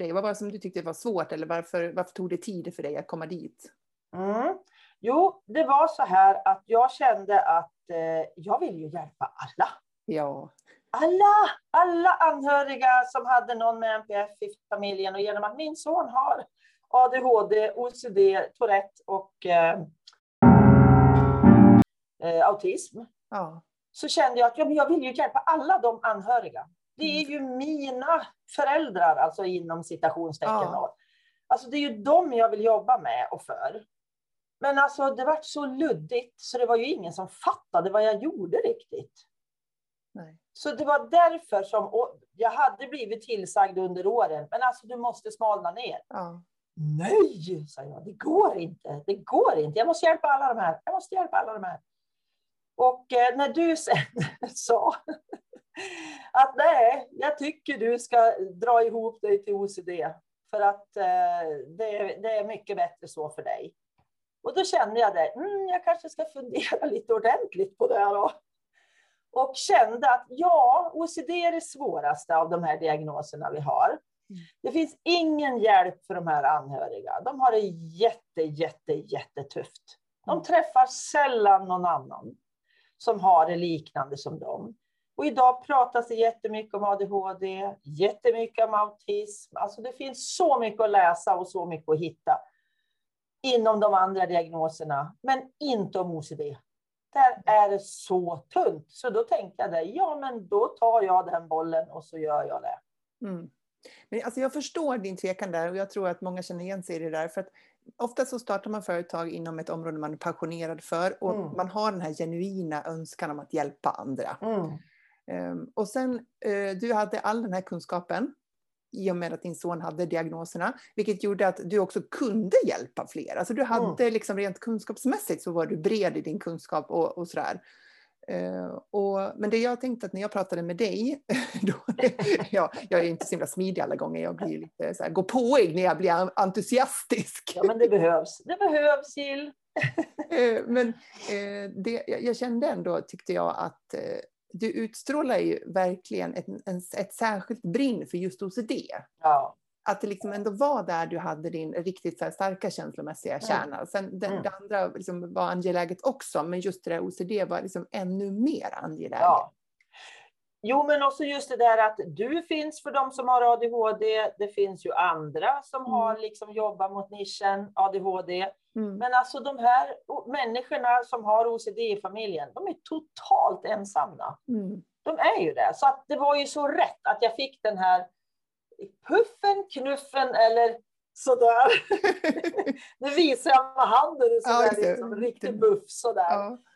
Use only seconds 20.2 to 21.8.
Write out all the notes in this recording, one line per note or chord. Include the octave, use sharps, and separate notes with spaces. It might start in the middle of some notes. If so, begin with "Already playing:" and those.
C#2 F#2 C3
G2 A#2 G3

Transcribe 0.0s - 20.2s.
dig? Vad var det som du tyckte var svårt eller varför, varför tog det tid för dig att komma dit? Mm. Jo, det var så här att jag kände att eh, jag vill ju hjälpa alla. Ja. Alla, alla anhöriga som hade någon med NPF i familjen och genom att min son har ADHD, OCD, Tourette och eh,